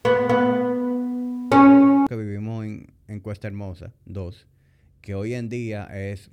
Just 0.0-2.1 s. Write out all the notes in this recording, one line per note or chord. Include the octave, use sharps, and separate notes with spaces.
B3
B3
C#4